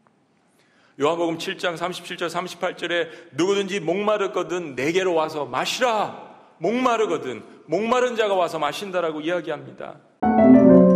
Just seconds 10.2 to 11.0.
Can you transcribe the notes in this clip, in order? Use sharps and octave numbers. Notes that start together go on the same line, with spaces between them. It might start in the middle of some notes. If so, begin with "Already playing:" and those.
A3 F#5
E5
C3
D5
F#3
C5